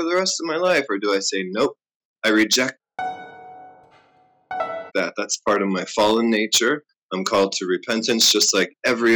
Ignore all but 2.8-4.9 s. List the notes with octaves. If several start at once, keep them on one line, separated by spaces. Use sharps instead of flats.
F#5
F#5
E5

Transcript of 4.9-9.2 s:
that. That's part of my fallen nature. I'm called to repentance just like every